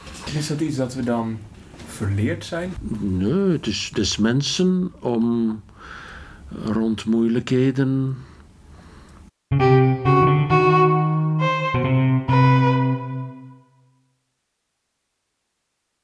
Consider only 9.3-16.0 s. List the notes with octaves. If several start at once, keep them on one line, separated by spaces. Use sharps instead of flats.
C#3
C3 G4
C#3 F#4
D#3
D3
D#3 F#4
C5
B2
C3
C3 B4